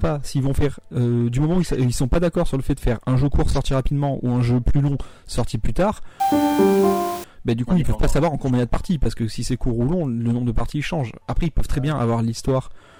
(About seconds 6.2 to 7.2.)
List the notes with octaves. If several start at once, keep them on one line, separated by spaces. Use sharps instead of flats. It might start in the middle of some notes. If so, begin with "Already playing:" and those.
Already playing: G5
D4
G3
F4